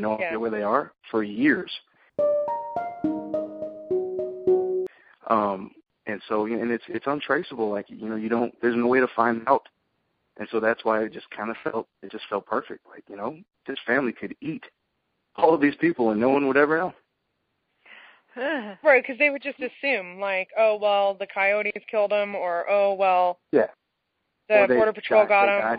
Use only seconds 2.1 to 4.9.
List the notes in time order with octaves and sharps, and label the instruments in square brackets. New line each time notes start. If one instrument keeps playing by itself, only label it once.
[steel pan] D5
A#5
F5
D#4
D#5
D#5
F#4
D#5
F#4